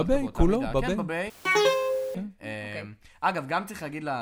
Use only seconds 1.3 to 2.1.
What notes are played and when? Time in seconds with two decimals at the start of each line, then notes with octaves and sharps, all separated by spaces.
1.45 F#4
1.55 G#4
1.65 C5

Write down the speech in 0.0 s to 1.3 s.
ב Bay, כולו, ב Bay. כן, ב Bay.